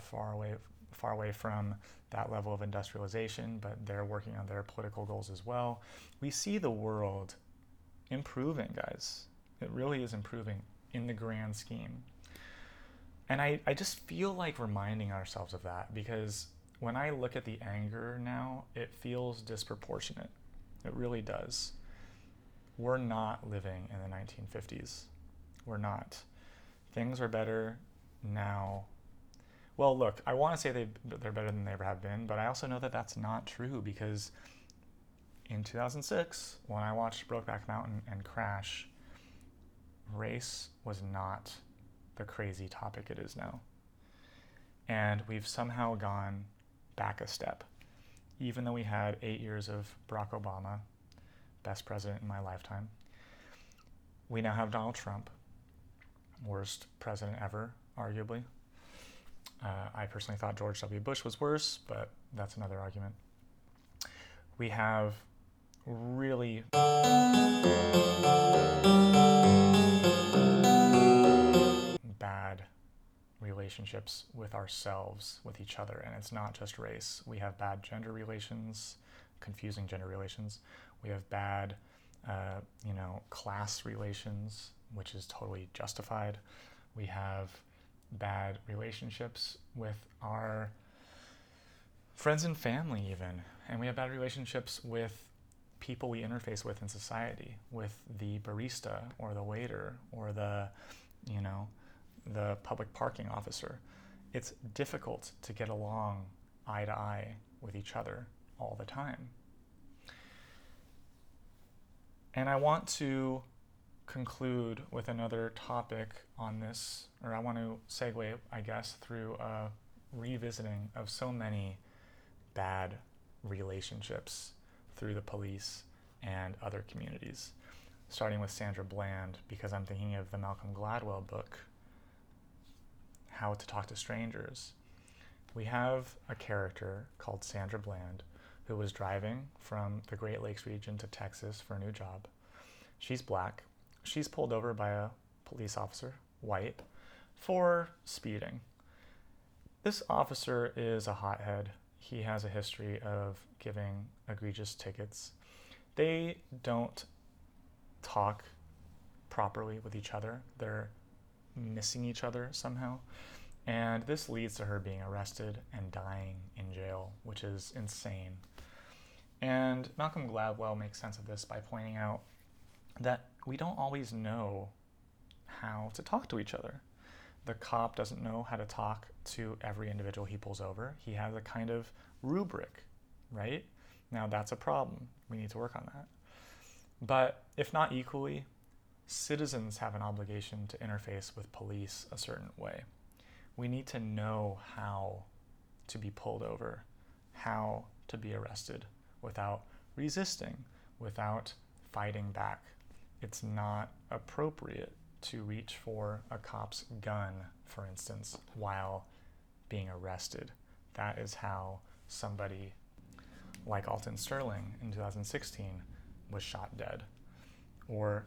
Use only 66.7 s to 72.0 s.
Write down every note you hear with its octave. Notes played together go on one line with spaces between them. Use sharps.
D3
B3
G#3
F2
F3
D3
D#2
G3
D3
G2
G#3
F3
C2
B3
B2
D#2
F3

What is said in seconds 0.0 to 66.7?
far away far away from that level of industrialization, but they're working on their political goals as well. We see the world improving, guys. It really is improving in the grand scheme. And I, I just feel like reminding ourselves of that because when I look at the anger now, it feels disproportionate. It really does. We're not living in the 1950s. We're not. Things are better now well, look, I want to say they they're better than they ever have been, but I also know that that's not true because in 2006, when I watched Brokeback Mountain and Crash, race was not the crazy topic it is now. And we've somehow gone back a step. Even though we had eight years of Barack Obama, best president in my lifetime, we now have Donald Trump, worst president ever, arguably. Uh, I personally thought George W. Bush was worse, but that's another argument. We have really